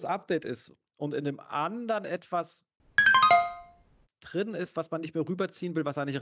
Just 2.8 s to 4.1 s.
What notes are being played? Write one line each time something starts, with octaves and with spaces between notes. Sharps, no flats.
G#6
G6
C6
D#6
F5